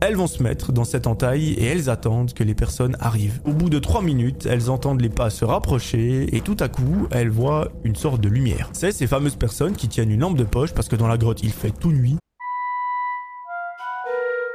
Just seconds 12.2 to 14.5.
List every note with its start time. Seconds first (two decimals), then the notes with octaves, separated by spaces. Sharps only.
12.41 B5
13.47 F5
13.79 F#5 B5
14.05 A#4 B4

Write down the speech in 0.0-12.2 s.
Elles vont se mettre dans cette entaille et elles attendent que les personnes arrivent. Au bout de 3 minutes, elles entendent les pas se rapprocher et tout à coup, elles voient une sorte de lumière. C'est ces fameuses personnes qui tiennent une lampe de poche parce que dans la grotte il fait tout nuit.